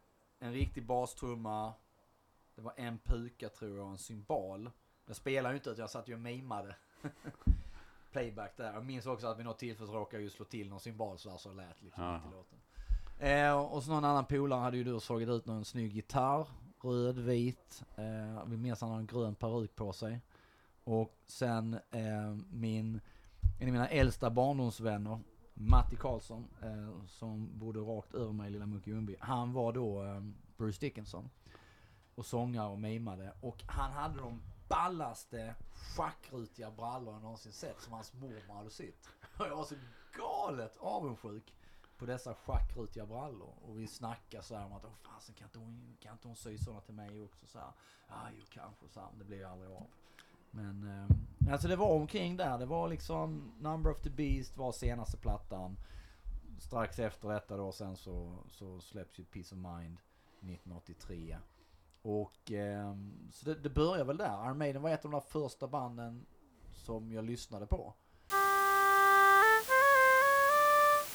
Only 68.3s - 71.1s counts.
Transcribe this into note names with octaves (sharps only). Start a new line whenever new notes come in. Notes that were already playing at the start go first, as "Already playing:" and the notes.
Already playing: G4
A4
C5
C#5
C5
C#5
D5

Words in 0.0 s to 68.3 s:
en riktig bastrumma. Det var en puka tror jag och en cymbal. Jag spelade ju inte jag satt ju och mimade. Playback där. Jag minns också att vid något tillfälle råkade jag ju slå till någon cymbal så här så lät liksom Ja. mitt i låten. Eh, och så någon annan polare hade ju då slagit ut någon snygg gitarr. Röd, vit. Eh, vi minns han har en grön peruk på sig. Och sen eh, min, en av mina äldsta barndomsvänner, Matti Karlsson, eh, som bodde rakt över mig i lilla Muckejumbi. Han var då eh, Bruce Dickinson. Och sångare och mimade. Och han hade de ballaste schackrutiga brallor jag någonsin sett som hans mormor hade sytt. Och jag var så galet avundsjuk på dessa schackrutiga brallor. Och vi snackar så här om att åh fasen kan inte hon, kan inte hon sy sådana till mig också? Så här, ja jo kanske så här, men det blev ju aldrig av. Men eh, alltså det var omkring där. Det var liksom Number of the Beast var senaste plattan. Strax efter detta då sen så, så släpps ju Peace of Mind 1983. Och eh, så det, det börjar väl där. Iron Maiden var ett av de där första banden som jag lyssnade på.